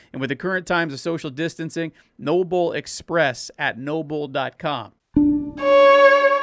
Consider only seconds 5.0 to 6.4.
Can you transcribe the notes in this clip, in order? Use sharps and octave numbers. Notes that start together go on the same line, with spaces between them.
D4
C#5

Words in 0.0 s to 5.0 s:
And with the current times of social distancing, No Bull Express at nobull.com.